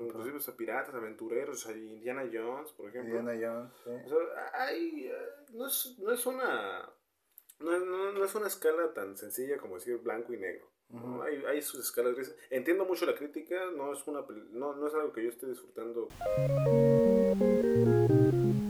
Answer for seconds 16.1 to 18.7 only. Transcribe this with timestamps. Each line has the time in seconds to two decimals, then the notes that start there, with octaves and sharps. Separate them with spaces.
16.21 F5
16.26 C5 D#5
16.37 C#3
16.49 C#5
16.57 D#5
16.66 A#4 C#5
16.72 A#3
17.06 G3
17.40 A#3 G#4 C5
17.63 G4 A#4
17.75 A#2
17.86 F4 G#4
18.09 C3 D#4 G4
18.32 F4
18.44 G#3